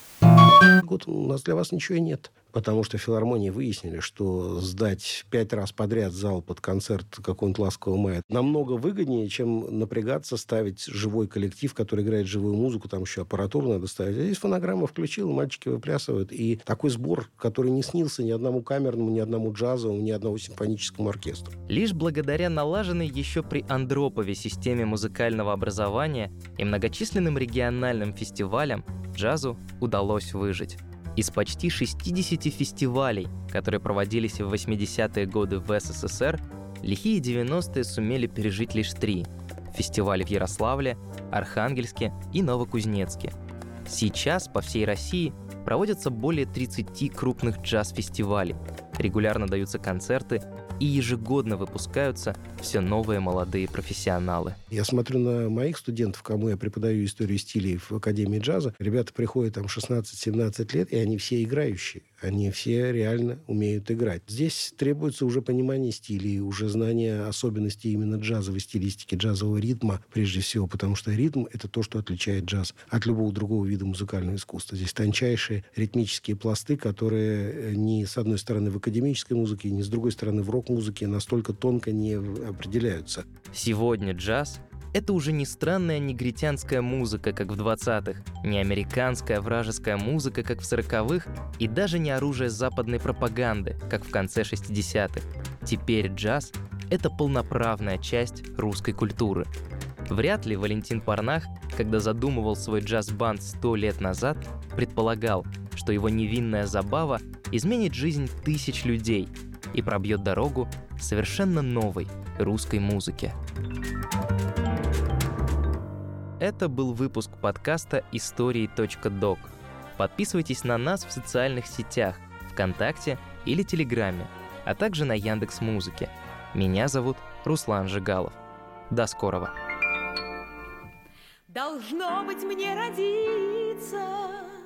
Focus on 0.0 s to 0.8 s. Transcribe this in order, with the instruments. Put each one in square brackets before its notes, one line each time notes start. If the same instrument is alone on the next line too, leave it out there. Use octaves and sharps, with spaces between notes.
[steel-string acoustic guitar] A#2 E3
[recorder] C#6
[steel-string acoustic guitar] D5
[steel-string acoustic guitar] F#3 [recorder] G6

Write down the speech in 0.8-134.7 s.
год у нас для вас ничего нет потому что филармонии выяснили, что сдать пять раз подряд зал под концерт какого-нибудь ласкового мая намного выгоднее, чем напрягаться, ставить живой коллектив, который играет живую музыку, там еще аппаратуру надо ставить. Здесь фонограмма включил, мальчики выплясывают. И такой сбор, который не снился ни одному камерному, ни одному джазовому, ни одному симфоническому оркестру. Лишь благодаря налаженной еще при Андропове системе музыкального образования и многочисленным региональным фестивалям джазу удалось выжить. Из почти 60 фестивалей, которые проводились в 80-е годы в СССР, лихие 90-е сумели пережить лишь три– фестивали в Ярославле, Архангельске и Новокузнецке. Сейчас по всей России проводятся более 30 крупных джаз-фестивалей, регулярно даются концерты и ежегодно выпускаются все новые молодые профессионалы. Я смотрю на моих студентов, кому я преподаю историю стилей в Академии джаза. Ребята приходят там 16-17 лет, и они все играющие. Они все реально умеют играть. Здесь требуется уже понимание стилей, уже знание особенностей именно джазовой стилистики, джазового ритма, прежде всего, потому что ритм– это то, что отличает джаз от любого другого вида музыкального искусства. Здесь тончайшие ритмические пласты, которые ни с одной стороны в академической музыке, ни с другой стороны в рок рок-музыки настолько тонко не определяются. Сегодня джаз Это уже не странная негритянская музыка, как в 20-х, не американская вражеская музыка, как в 40-х, и даже не оружие западной пропаганды, как в конце 60-х. Теперь джаз— это полноправная часть русской культуры. Вряд ли Валентин Парнах, когда задумывал свой джаз-банд сто лет назад, предполагал, что его невинная забава изменит жизнь тысяч людей и пробьет дорогу совершенно новой русской музыке. Это был выпуск подкаста «Истории.док». Подписывайтесь на нас в социальных сетях, ВКонтакте или Телеграме, а также на Яндекс Музыке. Меня зовут Руслан Жигалов. До скорого. Должно быть мне родиться,